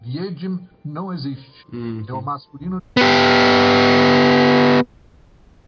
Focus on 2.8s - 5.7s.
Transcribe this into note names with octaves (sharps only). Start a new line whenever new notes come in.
B3 G4